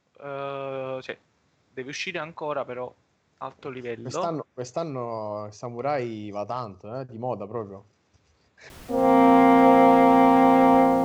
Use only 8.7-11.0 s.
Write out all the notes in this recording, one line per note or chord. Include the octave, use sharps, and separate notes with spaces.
A#2 F3 A#3 C4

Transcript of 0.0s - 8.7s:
Eh, cioè, deve uscire ancora però alto livello. Quest'anno, quest'anno Samurai va tanto, eh, di moda proprio.